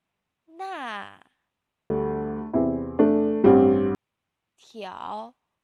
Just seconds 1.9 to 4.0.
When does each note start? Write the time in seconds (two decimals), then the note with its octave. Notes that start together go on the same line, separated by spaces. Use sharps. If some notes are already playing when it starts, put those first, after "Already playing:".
Already playing: D2 D3 G3 A3 D4
2.53 E2 C3 E3 C4 E4
2.99 A3 D4
3.44 A1 G2 G3 C4